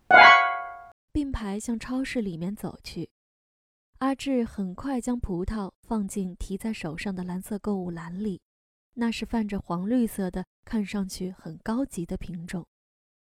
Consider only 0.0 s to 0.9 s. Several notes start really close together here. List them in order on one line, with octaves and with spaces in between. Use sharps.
F#5 F5 G#5 B5 C#6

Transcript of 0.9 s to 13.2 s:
并排向超市里面走去。阿志很快将葡萄放进提在手上的蓝色购物篮里，那是泛着黄绿色的，看上去很高级的品种。